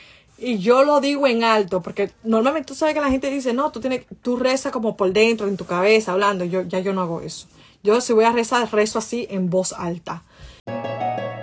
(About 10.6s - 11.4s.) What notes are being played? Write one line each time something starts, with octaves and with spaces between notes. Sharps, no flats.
A#2 C#5 E5
C#5 E5
D#5 F#5
C#5 E5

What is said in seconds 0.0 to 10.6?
Y yo lo digo en alto, porque normalmente tú sabes que la gente dice, no, tú tienes, tú rezas como por dentro, en tu cabeza, hablando. Yo, ya yo no hago eso. Yo si voy a rezar, rezo así en voz alta.